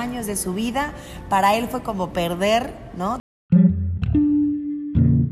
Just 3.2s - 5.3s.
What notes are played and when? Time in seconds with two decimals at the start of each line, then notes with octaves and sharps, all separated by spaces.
3.52 F3 G3
3.69 F2
4.02 D1 D#2
4.15 D4
4.95 E2 A#2 C#3